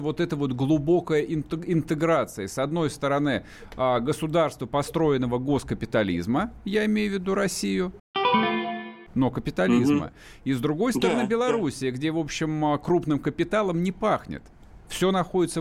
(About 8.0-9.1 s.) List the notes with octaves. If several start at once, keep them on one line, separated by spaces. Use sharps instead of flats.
G4
B4
A3
F4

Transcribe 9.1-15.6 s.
но капитализма. Угу. И с другой стороны, да, Белоруссия, да. где, в общем, крупным капиталом не пахнет. Все находится